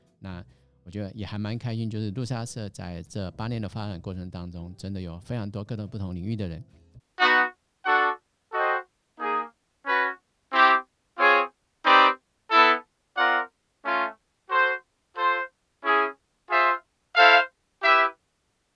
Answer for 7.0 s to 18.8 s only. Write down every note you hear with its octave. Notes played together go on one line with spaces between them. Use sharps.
B3 D#4 F#4
D4 F#4 A4 D5 F#5
F#4 A4 C5 D#5 G5
A#3 D#4 G#4
C#4 F#4 B4
C4 E4 G4
C4 F4 G#4 C#5
C4 D#4 G4 B4 D5
B3 E4 A4
C4 F4 A#4 D5 F#5
A3 C#4 F4
F#4 A4 C5
F4 A4 C5
C#4 E4 G#4
F4 G#4 C5 E5
E4 A4 C5 F5
E4 G4 B4 E5